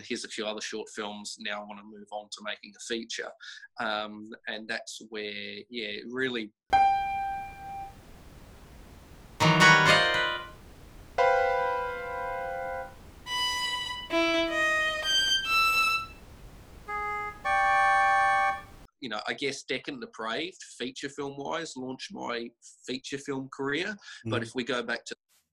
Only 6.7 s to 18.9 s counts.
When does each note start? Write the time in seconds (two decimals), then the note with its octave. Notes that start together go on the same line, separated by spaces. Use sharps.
6.73 G5
9.40 D#3 E3 F#3
9.60 G3 F#4 A#4 B4 C#5 A#5
9.85 F4 C5 D5 D#5 F5
10.14 B4
11.18 B4 C5 F5 G5 B5
13.28 B5
14.11 E4
14.50 D#5
15.05 G6
15.46 E6
16.88 G#4
17.45 D5 G5 C#6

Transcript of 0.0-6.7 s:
Here's a few other short films. Now I want to move on to making a feature, um, and that's where yeah, really.